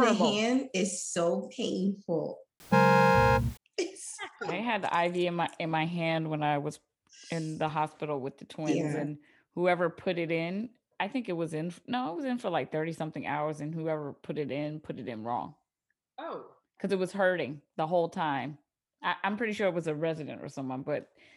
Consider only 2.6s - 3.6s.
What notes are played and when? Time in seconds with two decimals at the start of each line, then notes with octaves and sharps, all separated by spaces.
2.72 C#3 F#3 G#3 A#4 C5 G#5
3.14 F#1 C2 A#2